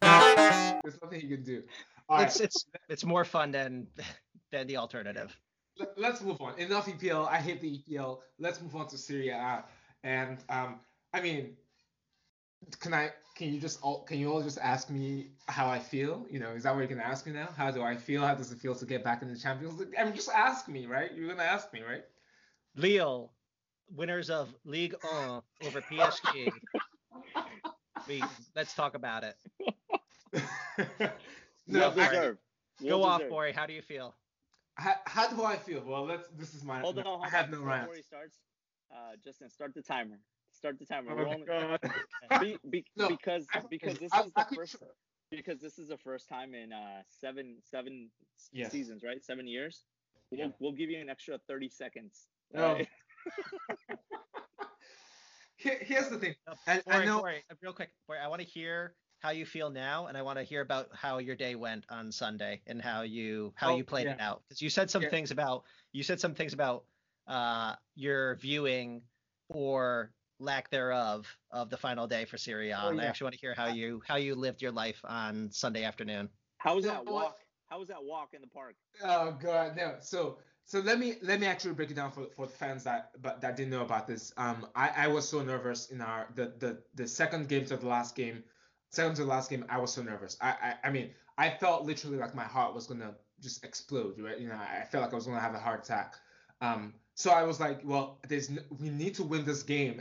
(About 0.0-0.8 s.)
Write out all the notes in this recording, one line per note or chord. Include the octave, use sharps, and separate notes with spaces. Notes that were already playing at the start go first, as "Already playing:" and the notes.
E3 F#3 G3
B3 C4 A4
G#3 D#4
F#3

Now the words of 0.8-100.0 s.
there's nothing he can do. All right, It's it's it's more fun than than the alternative. let- let's move on. Enough EPL. I hate the EPL. Let's move on to Serie A. And um, I mean, can I? Can you just all? Can you all just ask me how I feel? You know, is that what you're gonna ask me now? How do I feel? How does it feel to get back in the Champions League? I mean, just ask me, right? You're gonna ask me, right? Lille, winners of League 1 over PSG. we let's talk about it. no, well I- deserved. Go Well off, deserved. Bori. How do you feel? how, how do I feel? Well, let's. This is my. Hold on, no, hold I have on. no Before he starts, uh, Justin, start the timer. Start the timer. Oh We're my only, God. be, be, No, because I- because this I- is I the could- first because this is the first time in uh seven seven s- Yes. seasons, right? Seven years. Yeah. We'll, we'll give you an extra 30 seconds. Oh. Alright? Here, here's the thing. And I Bori, know. Bori, uh, real quick, Bori, I want to hear how you feel now, and I want to hear about how your day went on Sunday and how you how Oh, you played yeah. it out. Because you said some Yeah. things about you said some things about uh, your viewing or lack thereof of the final day for Serie A. Oh, and I actually want to hear how you how you lived your life on Sunday afternoon. How was that walk? How was that walk in the park? Oh god, no. So so let me let me actually break it down for, for the fans that but that didn't know about this. Um, I, I was so nervous in our the, the the second game to the last game, second to the last game. I was so nervous. I I, I mean I felt literally like my heart was gonna just explode. Right? You know, I felt like I was gonna have a heart attack. Um, so I was like, well, there's we need to win this game,